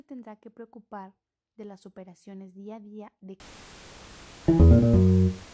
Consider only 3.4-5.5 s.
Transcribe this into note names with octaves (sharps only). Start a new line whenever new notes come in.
E3
E2
A#2
A#2
F#2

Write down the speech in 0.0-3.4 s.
tendrá que preocupar de las operaciones día a día de